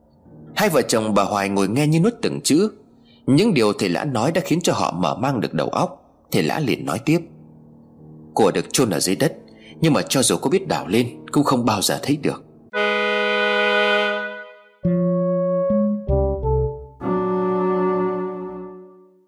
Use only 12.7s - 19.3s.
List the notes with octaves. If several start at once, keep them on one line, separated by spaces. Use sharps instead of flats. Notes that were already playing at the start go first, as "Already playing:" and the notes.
G#3 B4
F3 C#5
G#3
C#2 C#3 G3
C2 A4
F#3 D4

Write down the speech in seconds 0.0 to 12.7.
Hai vợ chồng bà Hoài ngồi nghe như nuốt từng chữ. Những điều thầy lã nói đã khiến cho họ mở mang được đầu óc, Thầy lã liền nói tiếp. Của được chôn ở dưới đất. Nhưng mà cho dù có biết đào lên, Cũng không bao giờ thấy được.